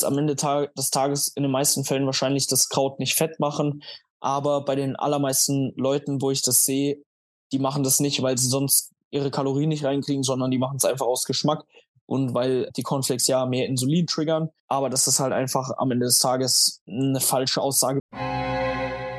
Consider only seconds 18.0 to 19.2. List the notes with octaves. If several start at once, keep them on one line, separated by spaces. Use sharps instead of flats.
B1 C3 C5 F#5 G#5 B6